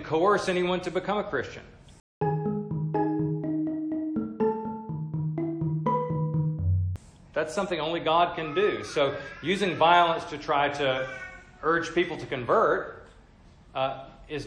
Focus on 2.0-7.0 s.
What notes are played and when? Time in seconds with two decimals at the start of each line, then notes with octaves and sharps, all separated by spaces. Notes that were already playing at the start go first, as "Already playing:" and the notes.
2.21 D#3 G#4 G#5
2.46 G#3
2.71 D#3
2.94 D#4 G#4 G#5
3.19 D#3
3.44 D#4
3.67 D#4
3.92 D#4
4.16 A3
4.40 A3 A4 A5
4.65 A3
4.89 D#3
5.14 D#3
5.38 E4
5.61 D#3
5.86 A3 B4 B5
6.10 D#3
6.34 D#3
6.59 F#2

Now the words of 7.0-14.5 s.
That's something only God can do. So using violence to try to urge people to convert uh, is